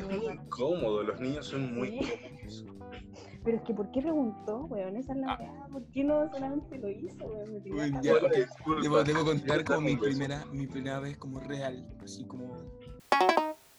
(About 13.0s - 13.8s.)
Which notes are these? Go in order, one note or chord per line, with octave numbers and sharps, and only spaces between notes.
C#4
F#3
E4
D#4